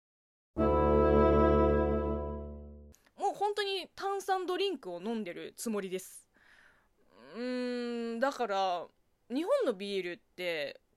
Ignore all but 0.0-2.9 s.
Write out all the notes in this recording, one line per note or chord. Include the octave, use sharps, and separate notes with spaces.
D2 E4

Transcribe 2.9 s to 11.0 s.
もう本当に炭酸ドリンクを飲んでるつもりです。うーん、だから、日本のビールって